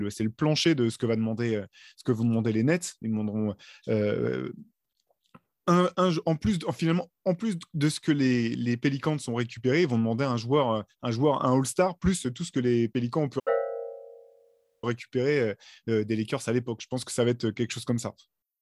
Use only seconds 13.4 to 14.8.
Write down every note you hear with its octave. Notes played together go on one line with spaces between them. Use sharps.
A#4 C5 C#5 E5 F5 G5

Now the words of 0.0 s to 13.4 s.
le, le, plancher de ce que, va demander, ce que vont demander les Nets. Ils demanderont en plus, finalement, en plus de ce que les, les Pélicans sont récupérés, ils vont demander un joueur, un joueur, un All-Star, plus tout ce que les Pélicans ont pu